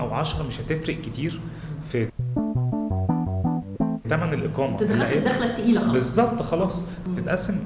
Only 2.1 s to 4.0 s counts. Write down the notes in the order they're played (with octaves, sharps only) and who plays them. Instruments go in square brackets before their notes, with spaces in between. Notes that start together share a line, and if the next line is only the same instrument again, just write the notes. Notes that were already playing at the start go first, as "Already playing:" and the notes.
[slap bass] B2
A3 D4
B2
A3 D4
F#2
E3 B3 D4
F#2
E3 B3 D4
G2
E3 A3 C4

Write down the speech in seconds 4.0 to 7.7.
ثمن الإقامة. هي- الدخلة التقيلة خلاص. بالظبط خلاص. تتقسم